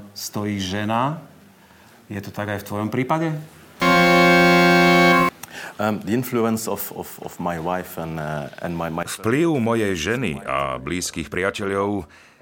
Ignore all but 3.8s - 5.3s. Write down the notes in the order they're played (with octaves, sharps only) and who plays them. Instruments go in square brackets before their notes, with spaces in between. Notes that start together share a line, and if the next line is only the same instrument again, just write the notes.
[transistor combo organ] F3 C4 C#5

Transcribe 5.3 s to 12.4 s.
The influence of, of, of my wife and, and my, my... Vplyv mojej ženy a blízkych priateľov